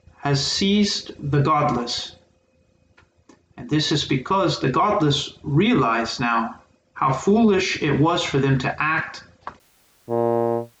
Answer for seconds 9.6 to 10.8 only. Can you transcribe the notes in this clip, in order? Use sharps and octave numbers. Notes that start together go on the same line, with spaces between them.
A#2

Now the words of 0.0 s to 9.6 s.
has seized the godless. And this is because the godless realize now how foolish it was for them to act